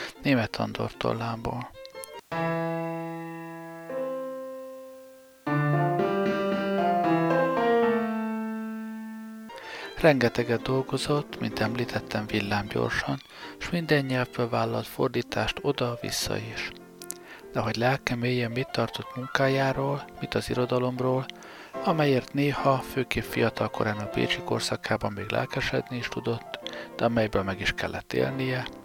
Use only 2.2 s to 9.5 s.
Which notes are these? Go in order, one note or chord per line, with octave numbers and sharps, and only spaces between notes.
E3 E4
C4
D3 D4
F3 F4
G3 G4
G3 G4
G3 G4
F3 F4
E3 E4
C4 C5
A#3 A#4
A3 A4